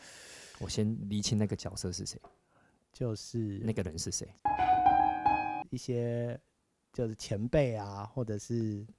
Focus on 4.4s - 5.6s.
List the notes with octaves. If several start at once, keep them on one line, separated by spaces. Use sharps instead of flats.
G#5
F#5
F#5
G5
G#5
G#5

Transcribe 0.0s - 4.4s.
我先理清那个角色是谁，就是那个人是谁？